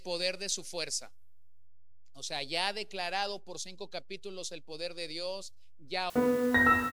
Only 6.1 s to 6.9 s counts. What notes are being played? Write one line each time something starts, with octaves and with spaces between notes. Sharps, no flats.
B3
A#6
E6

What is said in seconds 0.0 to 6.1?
poder de su fuerza. O sea, ya ha declarado por cinco capítulos el poder de Dios, ya